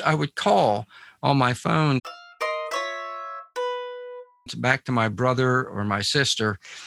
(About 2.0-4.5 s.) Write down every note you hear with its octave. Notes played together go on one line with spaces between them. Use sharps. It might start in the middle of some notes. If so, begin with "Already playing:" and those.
F5 E6
A#4 D#5 C6
F4 C#5 E5
B4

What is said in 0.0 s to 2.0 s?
I would call on my phone